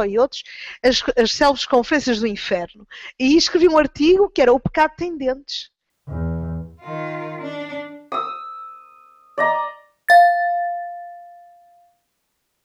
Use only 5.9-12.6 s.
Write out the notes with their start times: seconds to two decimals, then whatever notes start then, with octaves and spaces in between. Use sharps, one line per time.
6.07 E2
6.81 D#3 F4
7.41 D4
8.12 D#6 E6
9.38 D5 D#5 A#5
10.09 F5 A6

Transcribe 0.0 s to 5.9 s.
e outros, as, as célebres conferências do inferno. E escrevi um artigo que era O Pecado Tem Dentes.